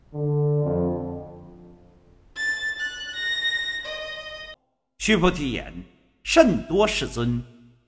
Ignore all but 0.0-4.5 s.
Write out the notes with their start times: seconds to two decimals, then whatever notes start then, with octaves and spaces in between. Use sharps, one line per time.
0.14 D3
0.63 F2
2.36 A6
2.79 F#6
3.15 A#6
3.85 D#5